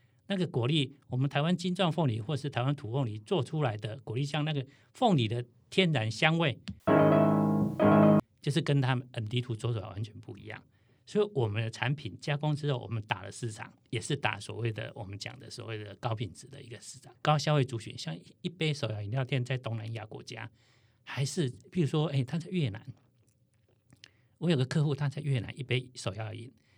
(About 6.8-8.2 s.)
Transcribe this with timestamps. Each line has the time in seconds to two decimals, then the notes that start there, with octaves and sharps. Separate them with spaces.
6.87 G#2 D#3 G#3 C#4 E4 E5
6.99 D#5
7.12 E5
7.80 G#2 D#3 G#3 C#4 E4 D#5
7.92 E5
8.03 D#5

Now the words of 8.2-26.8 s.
就是跟他们本地土做出来完全不一样。所以我们的产品加工之后，我们打了市场，也是打所谓的我们讲的所谓的高品质的一个市场，高消费族群。像一杯手摇饮料店在东南亚国家，还是比如说，哎，他在越南，我有个客户他在越南，一杯手摇饮